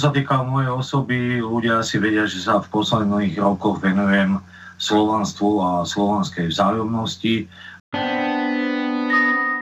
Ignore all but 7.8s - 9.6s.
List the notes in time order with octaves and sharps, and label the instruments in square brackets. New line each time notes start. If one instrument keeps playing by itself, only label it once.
[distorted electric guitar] B3 [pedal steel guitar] C4 D4
[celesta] D#6 A#6